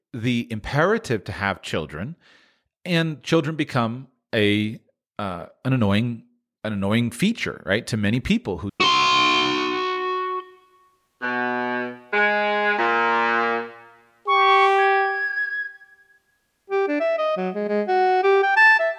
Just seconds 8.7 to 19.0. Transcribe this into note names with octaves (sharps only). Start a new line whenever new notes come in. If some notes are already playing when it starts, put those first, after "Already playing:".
F#4 C6
B2
G#3
A#2
G4 C#6
G#6
G4
D4
E5
D#5
F#3
G#3
G#3
F#4
G4
G5
A5
E5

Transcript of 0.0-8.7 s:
the imperative to have children, and children become a uh, an annoying an annoying feature, right, to many people who